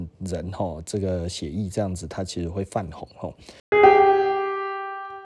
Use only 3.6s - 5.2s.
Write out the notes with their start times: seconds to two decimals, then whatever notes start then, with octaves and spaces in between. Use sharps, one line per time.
3.72 G#4
3.83 G4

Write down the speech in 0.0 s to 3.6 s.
人哈，这个血液这样子，它其实会泛红哈，